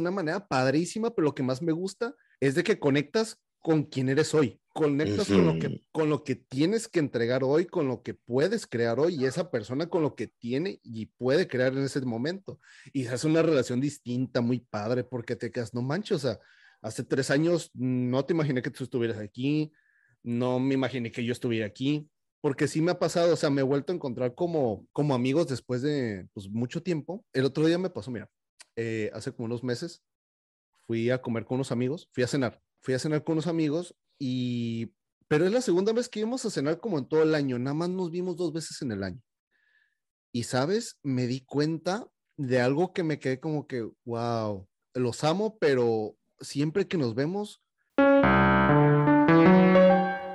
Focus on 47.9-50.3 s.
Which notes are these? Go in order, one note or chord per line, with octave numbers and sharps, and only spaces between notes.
C#4
C2
D3
D4
E3
F#3
C#5
G5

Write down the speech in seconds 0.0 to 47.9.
una manera padrísima, pero lo que más me gusta es de que conectas con quien eres hoy, conectas con, lo que, con lo que tienes que entregar hoy, con lo que puedes crear hoy y esa persona con lo que tiene y puede crear en ese momento. Y se hace una relación distinta, muy padre, porque te quedas, no manches, o sea, hace tres años no te imaginé que tú estuvieras aquí, no me imaginé que yo estuviera aquí, porque sí me ha pasado, o sea, me he vuelto a encontrar como, como amigos después de pues, mucho tiempo. El otro día me pasó, mira, eh, hace como unos meses fui a comer con unos amigos, fui a cenar fui a cenar con unos amigos y, pero es la segunda vez que íbamos a cenar como en todo el año, nada más nos vimos dos veces en el año. Y sabes, me di cuenta de algo que me quedé como que, wow, los amo, pero siempre que nos vemos,